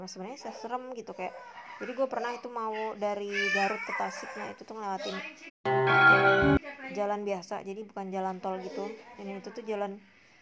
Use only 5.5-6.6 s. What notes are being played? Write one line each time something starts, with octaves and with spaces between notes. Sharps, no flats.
C3
E4 F#4 G4 G5 G#5 C#6 F6
G3 C4
F#5
D2 C#4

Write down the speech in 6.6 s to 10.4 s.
jalan biasa jadi bukan jalan tol gitu ini itu tuh jalan